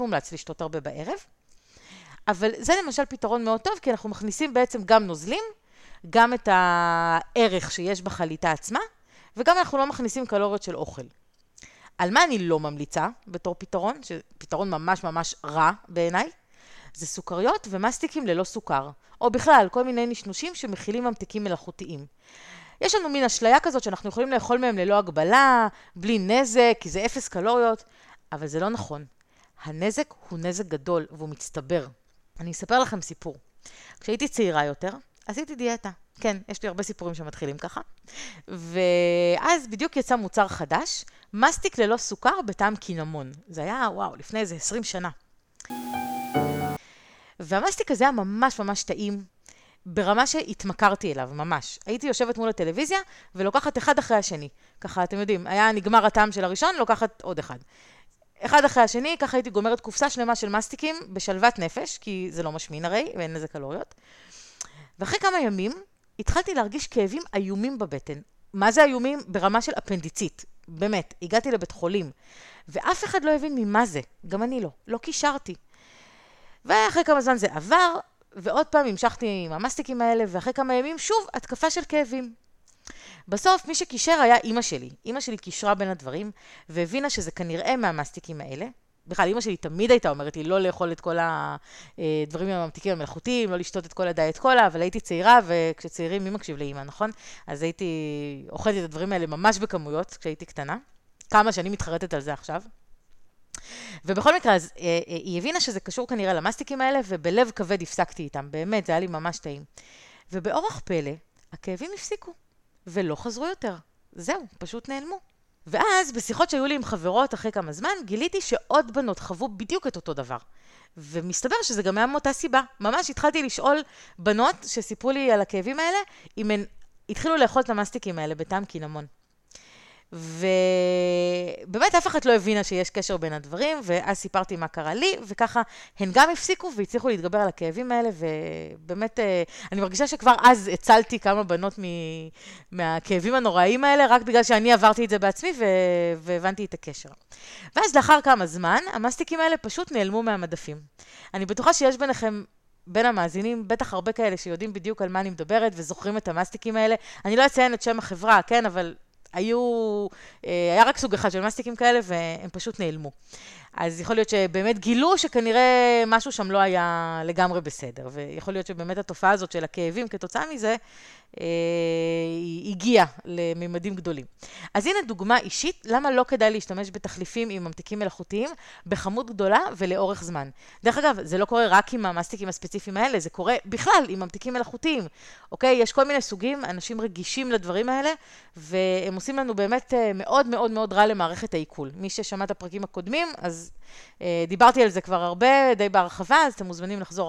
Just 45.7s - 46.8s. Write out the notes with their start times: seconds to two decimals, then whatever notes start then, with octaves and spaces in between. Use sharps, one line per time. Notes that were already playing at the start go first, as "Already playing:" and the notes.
Already playing: B2 G#5
45.94 G5
46.34 F#2 D3 F#3 A3 F#5
46.61 F#5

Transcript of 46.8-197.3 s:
והמסטיק הזה היה ממש ממש טעים, ברמה שהתמכרתי אליו, ממש. הייתי יושבת מול הטלוויזיה ולוקחת אחד אחרי השני. ככה, אתם יודעים, היה נגמר הטעם של הראשון, לוקחת עוד אחד. אחד אחרי השני, ככה הייתי גומרת קופסה שלמה של מסטיקים בשלוות נפש, כי זה לא משמין הרי, ואין לזה קלוריות. ואחרי כמה ימים, התחלתי להרגיש כאבים איומים בבטן. מה זה איומים? ברמה של אפנדיצית. באמת, הגעתי לבית חולים, ואף אחד לא הבין ממה זה, גם אני לא, לא קישרתי. ואחרי כמה זמן זה עבר, ועוד פעם המשכתי עם המסטיקים האלה, ואחרי כמה ימים שוב התקפה של כאבים. בסוף מי שקישר היה אימא שלי. אימא שלי קישרה בין הדברים, והבינה שזה כנראה מהמסטיקים האלה. בכלל, אימא שלי תמיד הייתה אומרת לי לא לאכול את כל הדברים הממתיקים המלאכותיים, לא לשתות את כל הדיאט קולה, אבל הייתי צעירה, וכשצעירים מי מקשיב לאימא, נכון? אז הייתי אוכלת את הדברים האלה ממש בכמויות כשהייתי קטנה. כמה שאני מתחרטת על זה עכשיו. ובכל מקרה, אז אה, אה, היא הבינה שזה קשור כנראה למסטיקים האלה, ובלב כבד הפסקתי איתם, באמת, זה היה לי ממש טעים. ובאורח פלא, הכאבים הפסיקו, ולא חזרו יותר. זהו, פשוט נעלמו. ואז, בשיחות שהיו לי עם חברות אחרי כמה זמן, גיליתי שעוד בנות חוו בדיוק את אותו דבר. ומסתבר שזה גם היה מאותה סיבה. ממש התחלתי לשאול בנות שסיפרו לי על הכאבים האלה, אם הן התחילו לאכול את המסטיקים האלה בטעם קינמון. ובאמת אף אחת לא הבינה שיש קשר בין הדברים, ואז סיפרתי מה קרה לי, וככה הן גם הפסיקו והצליחו להתגבר על הכאבים האלה, ובאמת, אה, אני מרגישה שכבר אז הצלתי כמה בנות מהכאבים הנוראיים האלה, רק בגלל שאני עברתי את זה בעצמי והבנתי את הקשר. ואז לאחר כמה זמן, המסטיקים האלה פשוט נעלמו מהמדפים. אני בטוחה שיש ביניכם בין המאזינים, בטח הרבה כאלה שיודעים בדיוק על מה אני מדברת וזוכרים את המסטיקים האלה. אני לא אציין את שם החברה, כן, אבל היו, אה, היה רק סוג אחד של מסטיקים כאלה והם פשוט נעלמו. אז יכול להיות שבאמת גילו שכנראה משהו שם לא היה לגמרי בסדר, ויכול להיות שבאמת התופעה הזאת של הכאבים כתוצאה מזה, אה, היא הגיעה לממדים גדולים. אז הנה דוגמה אישית, למה לא כדאי להשתמש בתחליפים עם ממתיקים מלאכותיים בכמות גדולה ולאורך זמן. דרך אגב, זה לא קורה רק עם המסטיקים הספציפיים האלה, זה קורה בכלל עם ממתיקים מלאכותיים, אוקיי? יש כל מיני סוגים, אנשים רגישים לדברים האלה, והם עושים לנו באמת אה, מאוד מאוד מאוד רע למערכת העיכול. מי ששמע את הפרקים הקודמים, אז אה, דיברתי על זה כבר הרבה, די בהרחבה, אז אתם מוזמנים לחזור